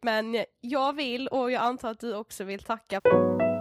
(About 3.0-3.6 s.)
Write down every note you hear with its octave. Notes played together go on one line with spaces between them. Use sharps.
B4
G#2 F#3 B3 C#5
E5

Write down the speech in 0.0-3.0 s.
men jag vill och jag antar att du också vill tacka